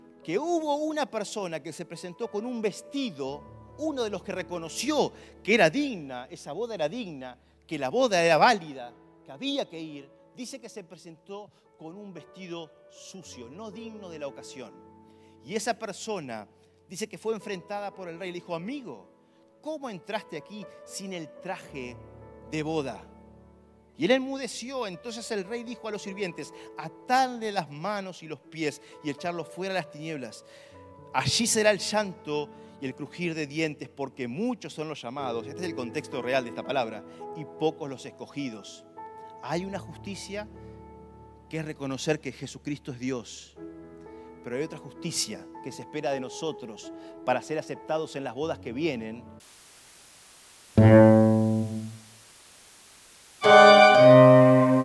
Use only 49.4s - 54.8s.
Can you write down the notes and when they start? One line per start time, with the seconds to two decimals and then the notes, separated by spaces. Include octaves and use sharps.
50.77 A2
53.44 D3 G#3 F#5 G5 D6
53.95 C3 D#5